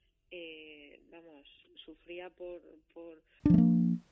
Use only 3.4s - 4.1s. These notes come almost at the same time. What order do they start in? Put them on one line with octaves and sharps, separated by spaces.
D4 F3 A3 A#3